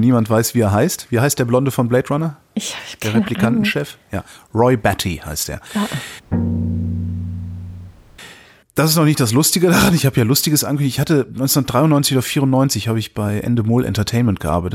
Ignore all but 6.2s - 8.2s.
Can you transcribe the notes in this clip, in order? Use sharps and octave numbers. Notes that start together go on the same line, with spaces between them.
F#2 F3 A#3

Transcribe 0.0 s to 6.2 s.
niemand weiß, wie er heißt. Wie heißt der Blonde von Blade Runner? Ich habe Der. Replikantenchef? Ja. Roy Batty heißt er.